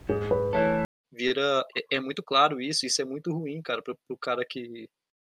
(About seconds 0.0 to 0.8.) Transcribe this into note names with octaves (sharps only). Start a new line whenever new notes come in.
G#2 G#4
B4
E3 A3 E4 A4 C#5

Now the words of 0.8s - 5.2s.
vira. É, é muito claro isso, isso é muito ruim, cara, pro, pro cara que.